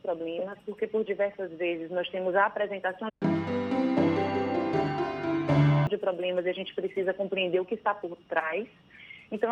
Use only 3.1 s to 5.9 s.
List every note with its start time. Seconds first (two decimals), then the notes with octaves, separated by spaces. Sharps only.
3.22 G2 E3 G3
3.47 B3
3.71 C4
3.97 G2 E3 D4
4.16 G4
4.35 G4
4.54 F4
4.73 D2 D3 G4
4.98 F4
5.23 E4
5.48 D2 D3 D4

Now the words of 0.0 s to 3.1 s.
problemas, porque por diversas vezes nós temos a apresentação